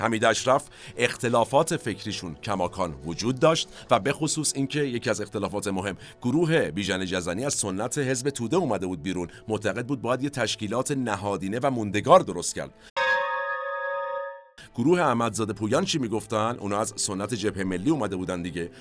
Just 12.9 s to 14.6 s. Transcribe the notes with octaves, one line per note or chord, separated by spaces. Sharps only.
C5 C#5 A#5 D#6 G#6 A6